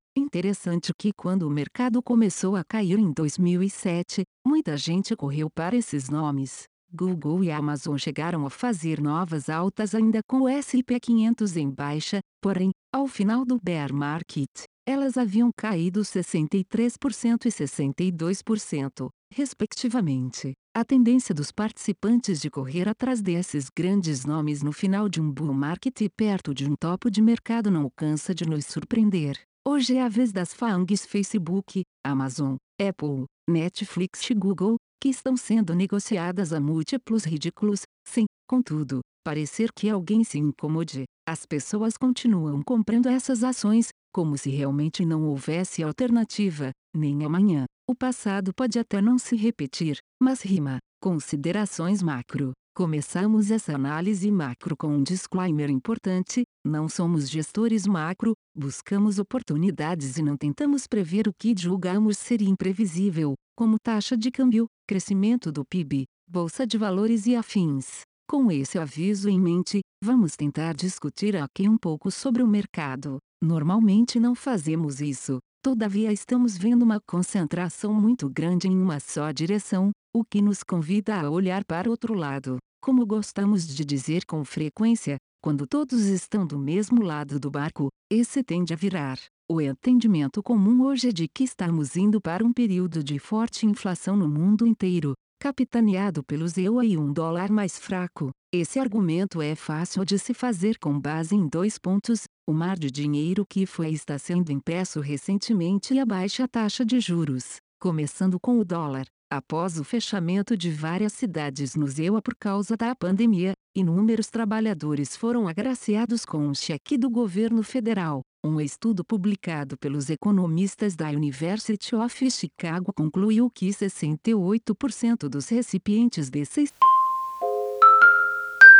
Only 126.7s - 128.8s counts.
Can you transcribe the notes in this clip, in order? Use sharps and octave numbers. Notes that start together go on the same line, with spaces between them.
C6
G#4 C5 F5
E6
F6
G6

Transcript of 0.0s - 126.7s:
Interessante que quando o mercado começou a cair em 2007, muita gente correu para esses nomes. Google e Amazon chegaram a fazer novas altas ainda com o S&P 500 em baixa, porém, ao final do bear market, elas haviam caído 63% e 62%, respectivamente. A tendência dos participantes de correr atrás desses grandes nomes no final de um bull market e perto de um topo de mercado não cansa de nos surpreender. Hoje é a vez das FANGs Facebook, Amazon, Apple, Netflix e Google, que estão sendo negociadas a múltiplos ridículos, sem, contudo, parecer que alguém se incomode. As pessoas continuam comprando essas ações, como se realmente não houvesse alternativa, nem amanhã. O passado pode até não se repetir, mas rima. Considerações macro. Começamos essa análise macro com um disclaimer importante: não somos gestores macro, buscamos oportunidades e não tentamos prever o que julgamos ser imprevisível, como taxa de câmbio, crescimento do PIB, bolsa de valores e afins. Com esse aviso em mente, vamos tentar discutir aqui um pouco sobre o mercado. Normalmente não fazemos isso, todavia estamos vendo uma concentração muito grande em uma só direção, o que nos convida a olhar para outro lado. Como gostamos de dizer com frequência, quando todos estão do mesmo lado do barco, esse tende a virar. O entendimento comum hoje é de que estamos indo para um período de forte inflação no mundo inteiro, capitaneado pelos EUA e um dólar mais fraco. Esse argumento é fácil de se fazer com base em dois pontos: o mar de dinheiro que foi e está sendo impresso recentemente e a baixa taxa de juros. Começando com o dólar. Após o fechamento de várias cidades no EUA por causa da pandemia, inúmeros trabalhadores foram agraciados com um cheque do governo federal. Um estudo publicado pelos economistas da University of Chicago concluiu que 68% dos recipientes desses